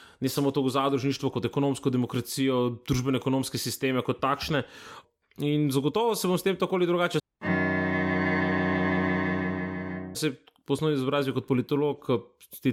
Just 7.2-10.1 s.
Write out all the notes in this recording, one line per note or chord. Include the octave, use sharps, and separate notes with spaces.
F#2 D#3